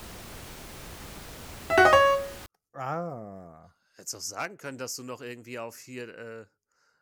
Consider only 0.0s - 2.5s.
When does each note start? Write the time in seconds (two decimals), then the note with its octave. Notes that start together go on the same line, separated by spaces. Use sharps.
1.70 E5
1.78 F#4
1.85 D#5
1.93 C#5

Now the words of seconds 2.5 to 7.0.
Ah. Hättest auch sagen können, dass du noch irgendwie auf hier äh,